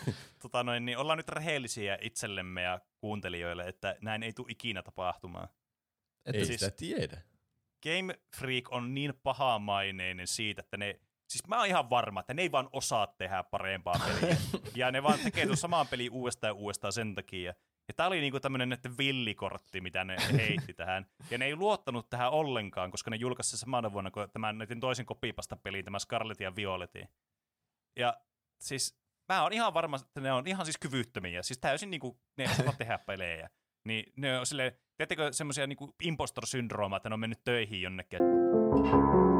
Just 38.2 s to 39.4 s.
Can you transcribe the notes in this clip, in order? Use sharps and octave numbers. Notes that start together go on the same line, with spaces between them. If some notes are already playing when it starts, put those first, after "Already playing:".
Already playing: C4 F4
F4
A3
C#2
C#2
F#3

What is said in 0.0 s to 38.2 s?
tota noin, niin ollaan nyt rehellisiä itsellemme ja kuuntelijoille, että näin ei tule ikinä tapahtumaan. Että ei siis- sitä tiedä. Game Freak on niin pahamaineinen siitä, että ne, siis mä oon ihan varma, että ne ei vaan osaa tehdä parempaa peliä. ja ne vaan tekee tuon samaan peliin uudestaan ja uudestaan sen takia. Ja tää oli niinku tämmönen näiden villikortti, mitä ne heitti tähän. Ja ne ei luottanut tähän ollenkaan, koska ne julkaisi samana vuonna kuin tämän näiden toisen kopipasta peliin, tämä Scarlet ja Violetin. Ja siis mä oon ihan varma, että ne on ihan siis kyvyttömiä. Siis täysin niinku, ne ei osaa tehdä pelejä. Niin ne on silleen, tiedättekö semmoisia niinku impostor-syndroomaa, että ne on mennyt töihin jonnekin ja